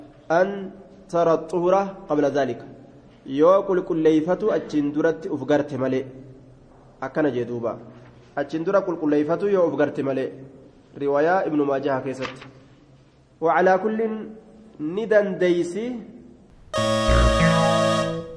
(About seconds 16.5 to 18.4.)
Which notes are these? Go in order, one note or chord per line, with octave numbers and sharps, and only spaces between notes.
A2 C#5 D#5
A#1
E3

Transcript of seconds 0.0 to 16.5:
ان ترى الطهرة قبل ذلك يوكل كل ليفة أتشين درت أفقرت ملئ jee duuba. achiin dura qulqulleeffatu yoo of garte malee riwaayaa ibnu maajaha keessatti. Wacalaa kullin ni dandeeysi